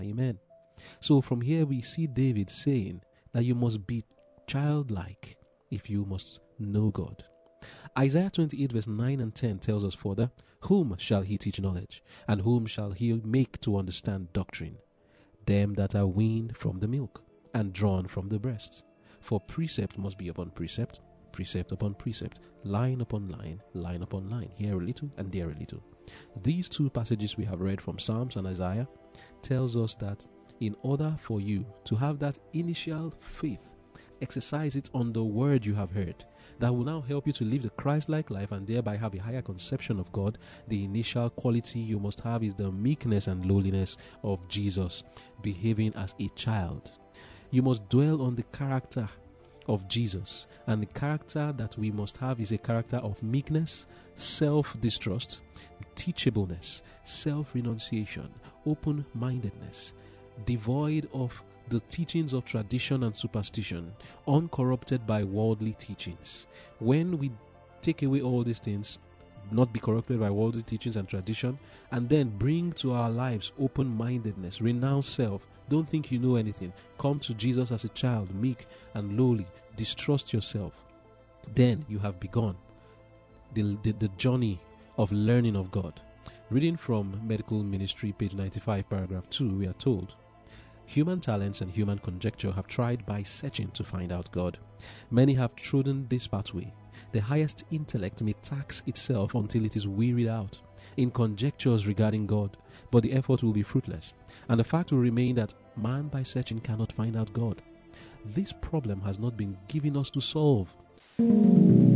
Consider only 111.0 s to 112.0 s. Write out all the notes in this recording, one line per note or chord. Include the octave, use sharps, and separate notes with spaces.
A#3
G#3
F#3
D#3
B2
B2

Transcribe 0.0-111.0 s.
Amen. So from here we see David saying that you must be childlike if you must know God. Isaiah 28 verse 9 and 10 tells us further, Whom shall he teach knowledge? And whom shall he make to understand doctrine? Them that are weaned from the milk, and drawn from the breast. For precept must be upon precept, precept upon precept, line upon line, line upon line, here a little and there a little. These two passages we have read from Psalms and Isaiah tells us that in order for you to have that initial faith, exercise it on the word you have heard. That will now help you to live the Christ like life and thereby have a higher conception of God. The initial quality you must have is the meekness and lowliness of Jesus, behaving as a child. You must dwell on the character of Jesus. And the character that we must have is a character of meekness, self distrust, teachableness, self renunciation, open mindedness, devoid of the teachings of tradition and superstition, uncorrupted by worldly teachings. When we take away all these things, not be corrupted by worldly teachings and tradition, and then bring to our lives open mindedness, renounce self. Don't think you know anything. Come to Jesus as a child, meek and lowly. Distrust yourself. Then you have begun the, the, the journey of learning of God. Reading from Medical Ministry, page 95, paragraph 2, we are told Human talents and human conjecture have tried by searching to find out God. Many have trodden this pathway. The highest intellect may tax itself until it is wearied out in conjectures regarding God, but the effort will be fruitless, and the fact will remain that man by searching cannot find out God. This problem has not been given us to solve.